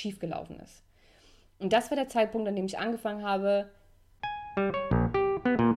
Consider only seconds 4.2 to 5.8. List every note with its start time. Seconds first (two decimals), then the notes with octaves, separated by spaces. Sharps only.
4.23 G#5
4.57 G3
4.74 C#5
4.91 A#1
5.14 G4
5.45 B3
5.59 A#2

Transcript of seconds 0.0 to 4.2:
schiefgelaufen ist. Und das war der Zeitpunkt, an dem ich angefangen habe,